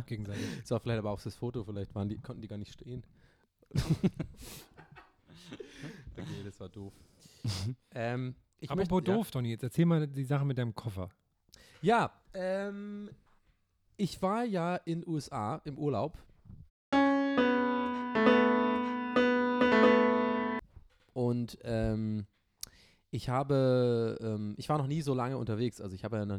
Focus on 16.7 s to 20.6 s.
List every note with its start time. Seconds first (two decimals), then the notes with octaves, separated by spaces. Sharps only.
16.92 C#4
17.37 B3
18.15 A3
18.26 B3
19.16 B3
19.61 B3
19.72 A3
19.83 B3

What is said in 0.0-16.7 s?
gegenseitig. Das war vielleicht aber auch das Foto, vielleicht waren die, konnten die gar nicht stehen. okay, das war doof. ähm, ich Apropos möchte, ja. doof, Donny, jetzt erzähl mal die Sache mit deinem Koffer. Ja, ähm, ich war ja in USA im Urlaub